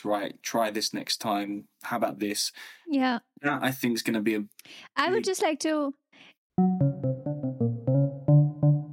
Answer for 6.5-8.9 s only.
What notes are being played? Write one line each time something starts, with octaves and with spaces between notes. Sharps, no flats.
F#3
C#3
C3
D3
C3
A#2
C3
C#3
D3
D3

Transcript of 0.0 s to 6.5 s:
right. Try this next time. How about this?" yeah That I think is going to be a I would just like to